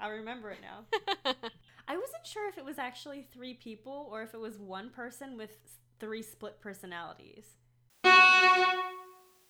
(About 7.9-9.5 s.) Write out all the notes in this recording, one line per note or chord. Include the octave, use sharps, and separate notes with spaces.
F#4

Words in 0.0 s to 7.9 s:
I remember it now. I wasn't sure if it was actually three people or if it was one person with three split personalities.